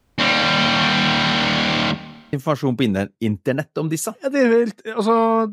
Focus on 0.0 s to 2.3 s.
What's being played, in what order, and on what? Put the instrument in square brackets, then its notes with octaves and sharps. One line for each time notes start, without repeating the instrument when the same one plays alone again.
[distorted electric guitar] D#2 G3